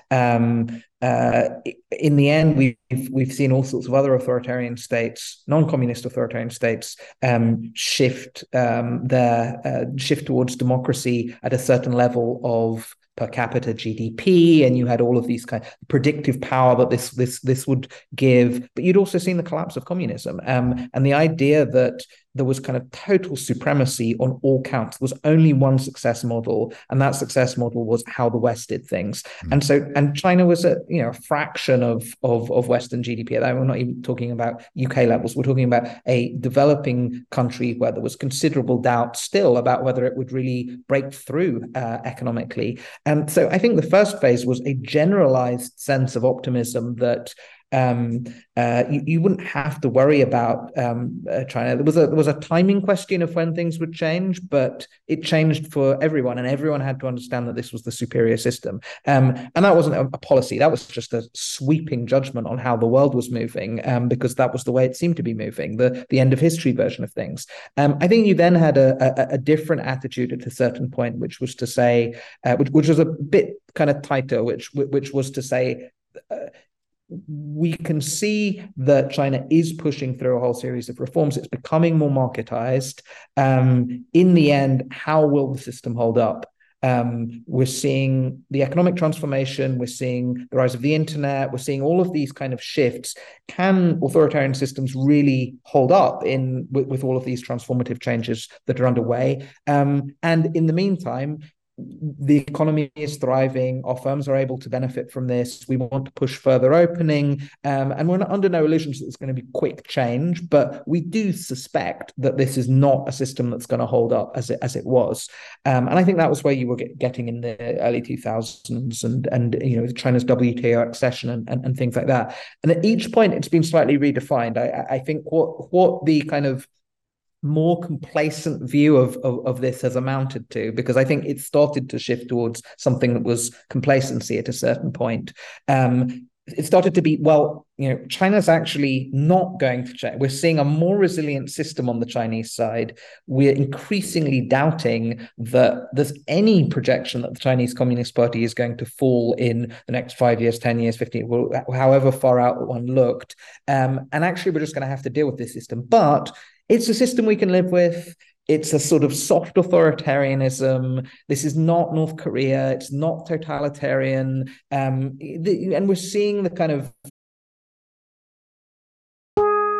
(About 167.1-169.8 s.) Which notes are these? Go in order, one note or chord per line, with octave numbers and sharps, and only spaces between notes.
G#4